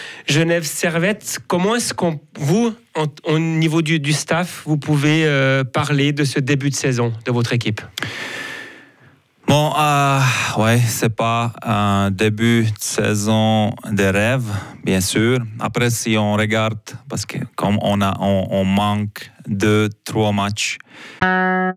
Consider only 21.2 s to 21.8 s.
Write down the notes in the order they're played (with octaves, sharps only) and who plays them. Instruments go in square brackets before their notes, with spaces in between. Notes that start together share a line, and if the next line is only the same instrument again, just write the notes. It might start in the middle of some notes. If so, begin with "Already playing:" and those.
[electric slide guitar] F#3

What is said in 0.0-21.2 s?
Genève-Servette. Comment est-ce qu'on, vous, au niveau du, du, staff, vous pouvez parler de ce début de saison de votre équipe? Bon, euh, ouais, c'est pas un début de saison de rêve, bien sûr. Après, si on regarde, parce que comme on, a, on, manque deux, trois matchs,